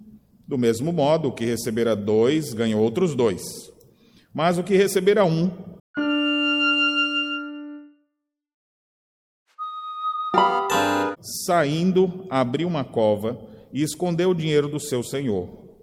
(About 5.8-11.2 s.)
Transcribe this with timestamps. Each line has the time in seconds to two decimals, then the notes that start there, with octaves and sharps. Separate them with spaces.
5.97 D4 F6
9.59 D#6
10.34 B3 G4 F5 B5 F6
10.70 G2 C4 G#4 A#4 B4 A5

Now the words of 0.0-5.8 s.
Do mesmo modo, o que recebera dois ganhou outros dois. Mas o que recebera um,